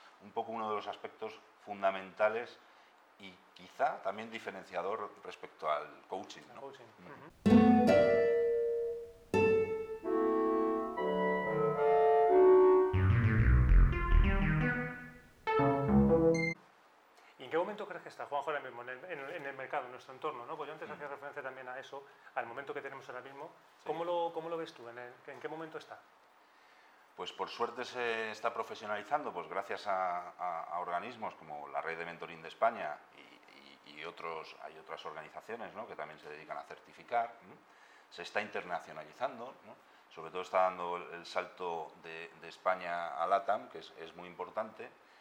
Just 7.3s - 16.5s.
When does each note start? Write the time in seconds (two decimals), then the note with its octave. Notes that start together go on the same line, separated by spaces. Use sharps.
7.46 A3 B3
7.87 A#4 D5 E5
9.34 A4
10.04 A3 A#3 C4 E4 F#4
10.95 D2 F#3 B5
11.43 A2 D3 D#3 F#3
11.75 A4 D5 D#5 F5
12.29 D4 D#4 F#4
12.93 F#2
13.10 A#2
13.24 A2
13.38 B1
13.68 F1
13.92 F4
14.11 D#1
14.24 G3
14.41 D#3
14.61 B3
15.47 A4
15.59 C#3
15.88 C#2
16.09 E3
16.34 C7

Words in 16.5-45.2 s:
¿Y en qué momento crees que está Juanjo ahora mismo en el, mercado, en nuestro entorno? ¿no? Pues yo antes hacía referencia también a eso, al momento que tenemos ahora mismo. ¿Cómo, lo, cómo lo ves tú? ¿En, qué momento está? Pues por suerte se está profesionalizando, pues gracias a, organismos como la Red de Mentoring de España y, otros, hay otras organizaciones ¿no? que también se dedican a certificar. Se está internacionalizando, sobre todo está dando el salto de, España a LATAM, que es, es muy importante